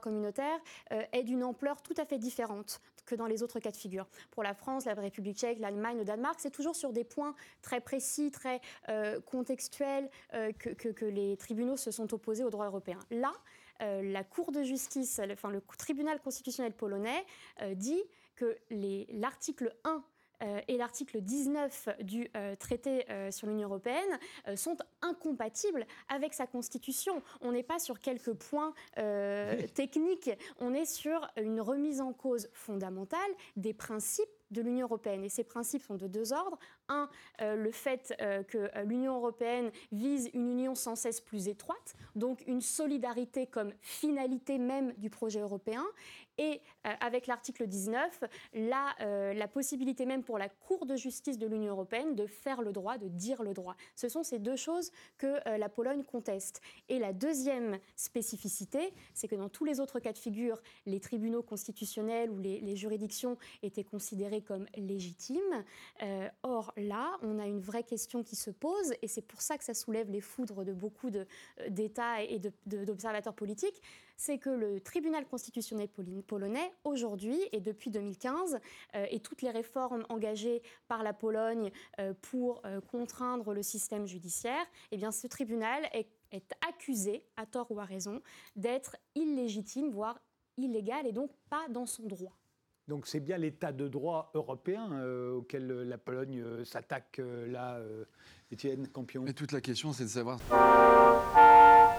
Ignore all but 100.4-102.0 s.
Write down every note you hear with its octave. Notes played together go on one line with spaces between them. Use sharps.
A#3 C4 F#4 G4 A#4 D5
D4 A#4 F5 A5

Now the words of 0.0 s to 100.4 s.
communautaire euh, est d'une ampleur tout à fait différente que dans les autres cas de figure. Pour la France, la République tchèque, l'Allemagne, le Danemark, c'est toujours sur des points très précis, très euh, contextuels euh, que, les tribunaux se sont opposés au droit européen. Là, la Cour de justice, enfin le tribunal constitutionnel polonais dit que l'article 1 euh, et l'article 19 du euh, traité euh, sur l'Union européenne sont incompatibles avec sa constitution. On n'est pas sur quelques points techniques, on est sur une remise en cause fondamentale des principes de l'Union européenne. Et ces principes sont de deux ordres. Un, euh, le fait euh, que l'Union européenne vise une union sans cesse plus étroite, donc une solidarité comme finalité même du projet européen. Et avec l'article 19, la, la possibilité même pour la Cour de justice de l'Union européenne de faire le droit, de dire le droit. Ce sont ces deux choses que la Pologne conteste. Et la deuxième spécificité, c'est que dans tous les autres cas de figure, les tribunaux constitutionnels ou les, juridictions étaient considérés comme légitimes. Euh, or, là, on a une vraie question qui se pose, et c'est pour ça que ça soulève les foudres de beaucoup euh, d'États et d'observateurs politiques, c'est que le tribunal constitutionnel polonais, aujourd'hui et depuis 2015, euh, et toutes les réformes engagées par la Pologne pour contraindre le système judiciaire, eh bien, ce tribunal est accusé, à tort ou à raison, d'être illégitime, voire illégal, et donc pas dans son droit. Donc c'est bien l'état de droit européen euh, auquel la Pologne euh, s'attaque euh, là, Étienne Campion. Mais toute la question, c'est de savoir